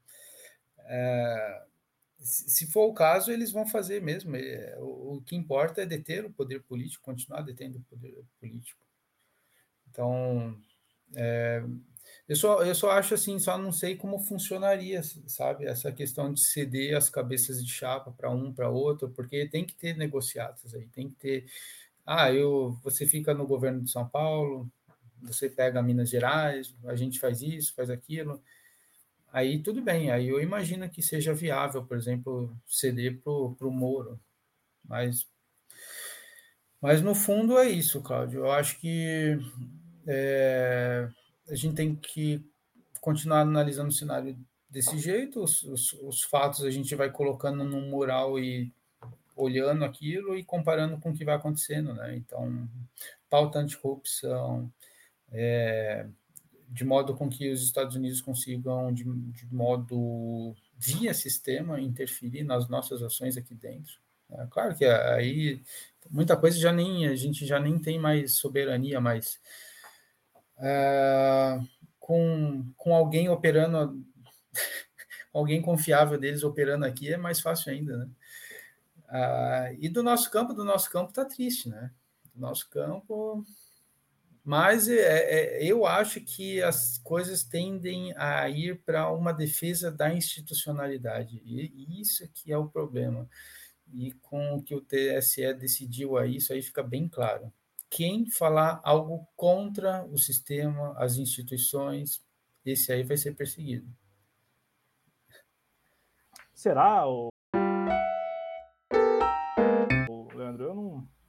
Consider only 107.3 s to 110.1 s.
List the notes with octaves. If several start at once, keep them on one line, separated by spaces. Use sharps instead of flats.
G3 F4 G4
E5 F#5
B3 G4 A4 A#4
G5 A#5 E6
G#3 A#3 B3
C3 A6 C#7 D#7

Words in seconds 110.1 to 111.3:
Leandro? Eu não,